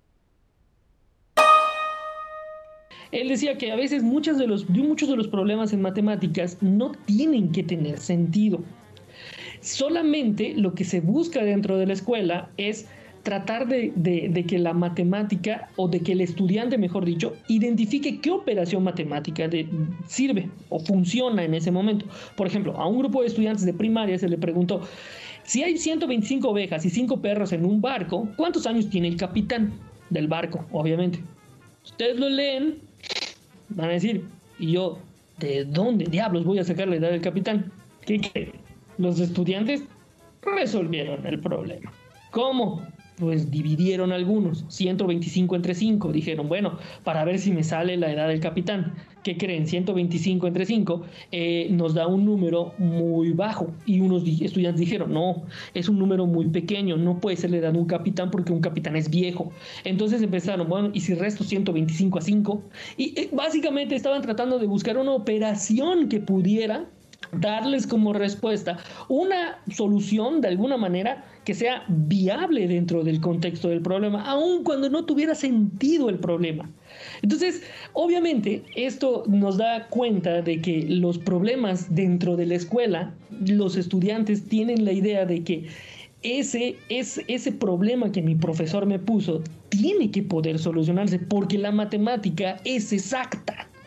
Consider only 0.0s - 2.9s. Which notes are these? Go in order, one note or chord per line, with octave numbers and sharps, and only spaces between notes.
D#5 D#6